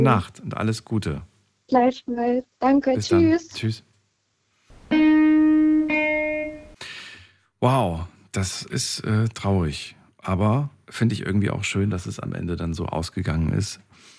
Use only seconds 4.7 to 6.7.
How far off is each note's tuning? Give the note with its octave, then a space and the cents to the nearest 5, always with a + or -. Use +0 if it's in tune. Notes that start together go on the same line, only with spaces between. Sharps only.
D#4 -15
D#4 -35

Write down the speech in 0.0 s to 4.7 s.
Nacht und alles Gute. Gleichfalls. Danke, Bis tschüss. dann. Tschüss.